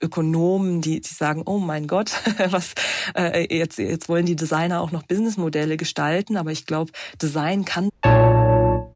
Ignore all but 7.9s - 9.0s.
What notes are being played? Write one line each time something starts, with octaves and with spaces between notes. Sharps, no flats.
B1 A#2 C#5 A5